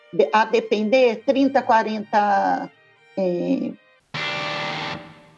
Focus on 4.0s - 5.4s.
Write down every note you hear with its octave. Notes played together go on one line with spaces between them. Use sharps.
D#2 D4